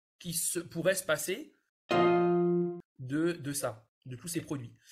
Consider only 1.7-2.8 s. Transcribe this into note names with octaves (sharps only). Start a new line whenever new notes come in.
F3 F4 D#5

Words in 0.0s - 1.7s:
qui pourrait se passer